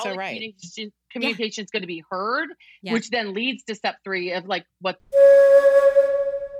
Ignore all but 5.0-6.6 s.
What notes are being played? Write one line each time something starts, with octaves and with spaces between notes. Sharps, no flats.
C#5